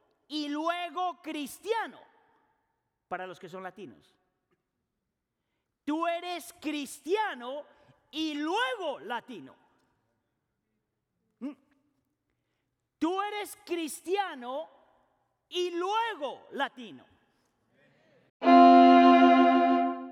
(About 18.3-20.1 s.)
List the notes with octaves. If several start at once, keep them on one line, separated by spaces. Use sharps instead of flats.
C4 F4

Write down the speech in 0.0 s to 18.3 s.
y luego cristiano, para los que son latinos. Tú eres cristiano y luego latino. Mm. Tú eres cristiano y luego latino.